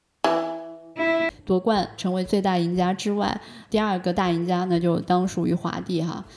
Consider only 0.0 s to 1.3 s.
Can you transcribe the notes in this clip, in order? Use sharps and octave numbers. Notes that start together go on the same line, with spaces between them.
E3
E4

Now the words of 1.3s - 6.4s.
夺冠成为最大赢家之外，第二个大赢家呢就当属于华帝哈。